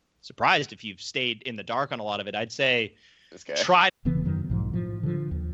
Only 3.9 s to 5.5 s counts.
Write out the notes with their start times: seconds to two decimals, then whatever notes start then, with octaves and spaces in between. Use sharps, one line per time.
4.05 E1 C#3 E3 B3
4.25 F#2 D#3 F#3
4.50 B1 G#2 F3
4.73 A2 F3
5.03 D3 E3 F3
5.31 D#2